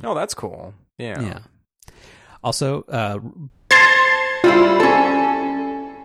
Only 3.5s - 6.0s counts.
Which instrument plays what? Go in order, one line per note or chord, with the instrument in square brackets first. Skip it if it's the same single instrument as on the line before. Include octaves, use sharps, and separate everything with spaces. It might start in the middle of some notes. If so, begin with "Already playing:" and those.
[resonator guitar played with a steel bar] C5 [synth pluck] A5 C6 G#6
[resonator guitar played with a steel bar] G3 E4 C5 [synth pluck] F4
[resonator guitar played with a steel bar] C#4 A4